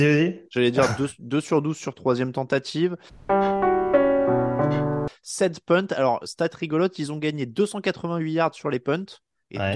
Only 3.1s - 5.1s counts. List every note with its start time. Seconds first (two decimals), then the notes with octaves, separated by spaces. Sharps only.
3.29 G3
3.62 F#4
3.94 C#4
4.27 B2
4.59 D3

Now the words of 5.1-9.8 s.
7 punts. Alors, stat rigolote, ils ont gagné 288 yards sur les punts et Ouais.